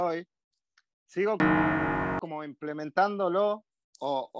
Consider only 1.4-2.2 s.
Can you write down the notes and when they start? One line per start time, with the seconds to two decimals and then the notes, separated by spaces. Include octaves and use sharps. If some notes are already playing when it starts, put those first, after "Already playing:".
Already playing: F#1 F#2 D#3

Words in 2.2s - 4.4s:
como implementándolo o,